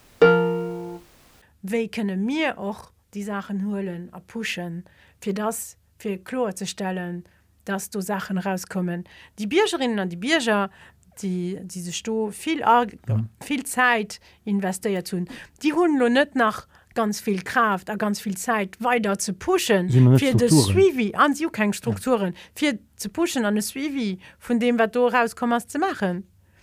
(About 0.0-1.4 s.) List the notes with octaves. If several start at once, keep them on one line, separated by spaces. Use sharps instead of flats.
F3 A#4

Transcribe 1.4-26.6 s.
wie können wir auch die Sachen holen und pushen, für das, für klar zu stellen, dass da Sachen rauskommen. Die Bürgerinnen und die Bürger, die diese Sto viel, arg- viel Zeit investiert tun, die noch nicht nach ganz viel Kraft und ganz viel Zeit weiter zu pushen für das. Swivi an sie keine Strukturen. Für zu pushen an das Swivi von dem was du rauskommst zu machen.